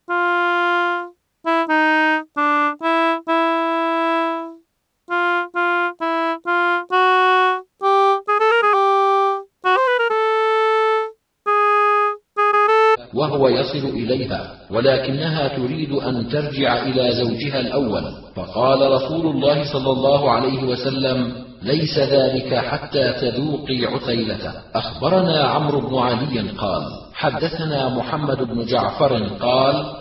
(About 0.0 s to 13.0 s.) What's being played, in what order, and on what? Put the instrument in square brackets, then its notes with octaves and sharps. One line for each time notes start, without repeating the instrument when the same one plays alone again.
[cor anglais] F4
E4
D#4
D4
E4
E4
F4
F4
E4
F4
F#4
G4
G#4
A4
A#4
G#4
G4
F#4
C5
B4
A#4
A4
G#4
G#4
G#4
A4